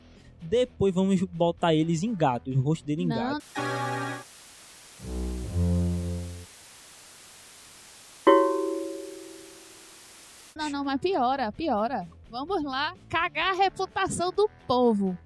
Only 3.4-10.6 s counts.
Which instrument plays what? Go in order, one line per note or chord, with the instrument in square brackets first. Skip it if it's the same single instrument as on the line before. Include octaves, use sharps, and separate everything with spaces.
[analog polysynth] B2 C#4 D4 G4 G#5 A#6
[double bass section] B1
F2
[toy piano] E4 F#4 G4 C#5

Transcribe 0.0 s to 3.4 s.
Depois vamos botar eles em gatos, o rosto dele em Não, gatos.